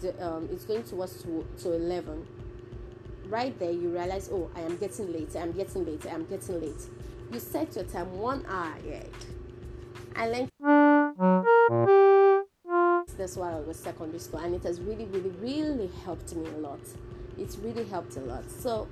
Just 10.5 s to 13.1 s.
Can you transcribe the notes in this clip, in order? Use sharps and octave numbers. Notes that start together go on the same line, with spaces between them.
D4
F#3
A#4
A#2
G4
F4